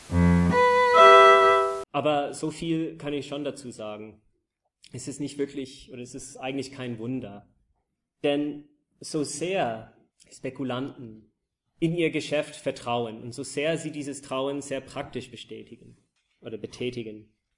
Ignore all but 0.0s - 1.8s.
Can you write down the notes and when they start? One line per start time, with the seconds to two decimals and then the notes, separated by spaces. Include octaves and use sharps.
0.11 F2
0.54 B4
0.96 G4 E5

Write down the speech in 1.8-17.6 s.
Aber so viel kann ich schon dazu sagen. Es ist nicht wirklich, oder es ist eigentlich kein Wunder. Denn so sehr Spekulanten in ihr Geschäft vertrauen und so sehr sie dieses Trauen sehr praktisch bestätigen oder betätigen,